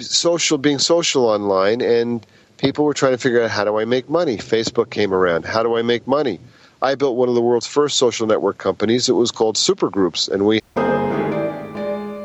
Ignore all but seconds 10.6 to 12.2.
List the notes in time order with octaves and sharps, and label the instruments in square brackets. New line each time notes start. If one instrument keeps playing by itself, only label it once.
[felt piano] G1 A#3 C4 G#4 C5 D#6
D#3 E3 G#3 A3 G4 G#4
D5
G#3 D5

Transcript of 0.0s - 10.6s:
social being social online, and people were trying to figure out how do I make money. Facebook came around. How do I make money? I built one of the world's first social network companies. It was called Supergroups, and we